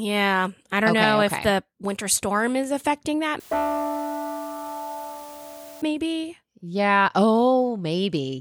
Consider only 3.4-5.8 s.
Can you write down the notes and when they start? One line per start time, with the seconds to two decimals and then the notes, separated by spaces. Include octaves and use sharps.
3.51 D4 E5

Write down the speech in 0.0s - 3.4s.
Yeah, I don't Okay, know okay. if the winter storm is affecting that.